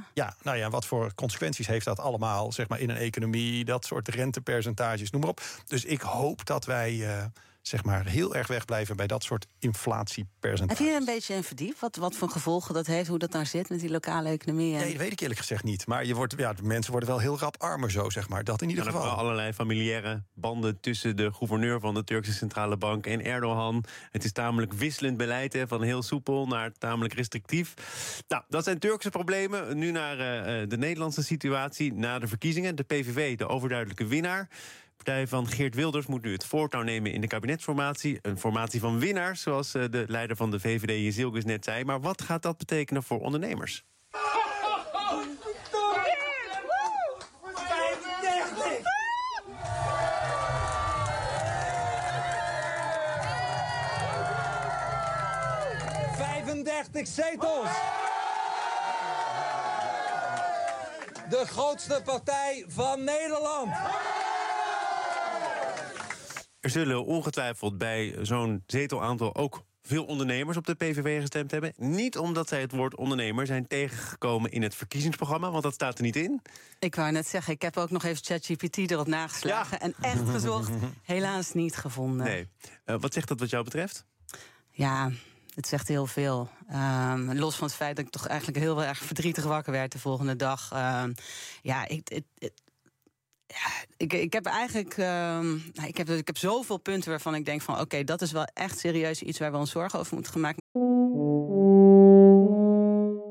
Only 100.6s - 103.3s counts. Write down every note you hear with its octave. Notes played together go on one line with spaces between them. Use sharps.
B3
D3
G3
G#3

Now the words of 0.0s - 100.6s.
Ja, nou ja, wat voor consequenties heeft dat allemaal, zeg maar, in een economie, dat soort rentepercentages, noem maar op. Dus ik hoop dat wij. Uh, zeg maar heel erg wegblijven bij dat soort inflatiepercentages. Heb je er een beetje in verdiept? Wat, wat voor gevolgen dat heeft, hoe dat nou zit met die lokale economie? En... Nee, dat weet ik eerlijk gezegd niet. Maar je wordt, ja, de mensen worden wel heel rap armer zo, zeg maar. Dat in ieder ja, geval. Er allerlei familiaire banden tussen de gouverneur van de Turkse Centrale Bank en Erdogan. Het is tamelijk wisselend beleid, hè, van heel soepel naar tamelijk restrictief. Nou, dat zijn Turkse problemen. Nu naar uh, de Nederlandse situatie. Na de verkiezingen, de PVV, de overduidelijke winnaar. Partij van Geert Wilders moet nu het voortouw nemen in de kabinetsformatie. Een formatie van winnaars, zoals de leider van de VVD Jezilgus net zei. Maar wat gaat dat betekenen voor ondernemers? zetels. De grootste partij van Nederland. Er zullen ongetwijfeld bij zo'n zetelaantal ook veel ondernemers op de PVV gestemd hebben. Niet omdat zij het woord ondernemer zijn tegengekomen in het verkiezingsprogramma, want dat staat er niet in. Ik wou net zeggen, ik heb ook nog even ChatGPT erop nageslagen en echt gezocht. Helaas niet gevonden. Nee. Uh, wat zegt dat wat jou betreft? Ja, het zegt heel veel. Um, los van het feit dat ik toch eigenlijk heel erg verdrietig wakker werd de volgende dag. Um, ja, ik, het, ja, ik, ik heb eigenlijk um, ik heb, ik heb zoveel punten waarvan ik denk van oké, dat is wel echt serieus iets waar we ons zorgen over moeten maken.